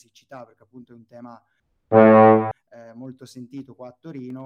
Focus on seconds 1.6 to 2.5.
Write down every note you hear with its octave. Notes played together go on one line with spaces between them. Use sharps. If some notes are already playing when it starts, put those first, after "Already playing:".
A2